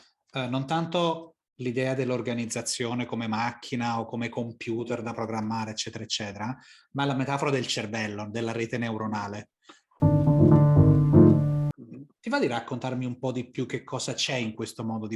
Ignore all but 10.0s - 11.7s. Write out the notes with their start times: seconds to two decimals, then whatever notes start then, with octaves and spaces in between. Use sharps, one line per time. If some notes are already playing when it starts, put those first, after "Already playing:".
10.02 G#1 D3 D4
10.26 D3 D4
10.39 G#2 F3 A3
10.51 D3 D4
10.76 G#1
11.13 G#2 F3 A3